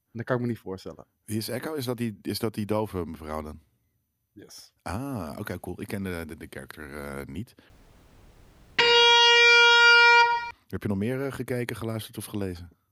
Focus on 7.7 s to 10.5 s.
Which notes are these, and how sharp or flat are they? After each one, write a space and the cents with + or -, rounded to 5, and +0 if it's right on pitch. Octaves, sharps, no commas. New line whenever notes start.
A#4 +25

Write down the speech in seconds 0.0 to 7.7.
Dat kan ik me niet voorstellen. Wie is Echo? Is dat die, is dat die dove mevrouw dan? Yes. Ah, oké, cool. Ik ken de, de, de character eh, niet.